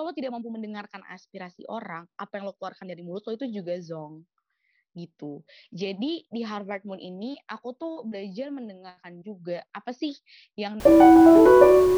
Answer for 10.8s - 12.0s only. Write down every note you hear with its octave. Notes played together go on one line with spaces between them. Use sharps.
E4 D5
F#5
F#5
E5
A4
F#4 B4
D5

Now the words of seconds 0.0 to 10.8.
lo tidak mampu mendengarkan aspirasi orang apa yang lo keluarkan dari mulut lo itu juga zong gitu. Jadi di Harvard Moon ini aku tuh belajar mendengarkan juga apa sih yang